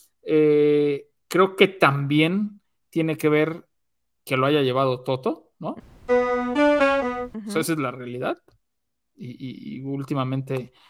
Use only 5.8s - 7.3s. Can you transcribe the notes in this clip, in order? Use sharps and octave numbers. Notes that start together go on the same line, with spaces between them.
B3
D4
C#4
B3